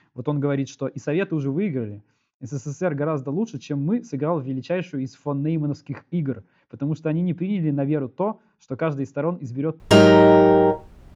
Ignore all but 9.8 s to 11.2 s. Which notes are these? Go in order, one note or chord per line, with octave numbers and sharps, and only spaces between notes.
G#2 F#3 D#4 G4 A#4